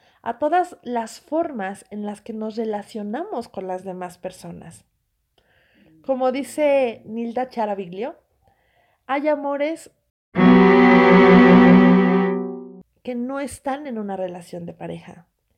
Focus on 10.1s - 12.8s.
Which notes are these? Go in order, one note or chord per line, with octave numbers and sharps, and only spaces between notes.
F#3 B3 G4